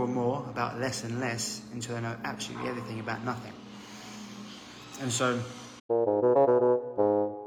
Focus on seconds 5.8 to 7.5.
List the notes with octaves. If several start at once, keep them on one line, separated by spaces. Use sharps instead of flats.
A#2
G#2
B2
C#3
B2
B2
G#2